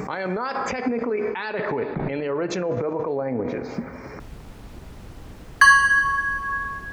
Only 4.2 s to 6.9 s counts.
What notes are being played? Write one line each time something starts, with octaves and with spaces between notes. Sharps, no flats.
C#6 G#6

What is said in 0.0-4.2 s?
I am not technically adequate in the original biblical languages.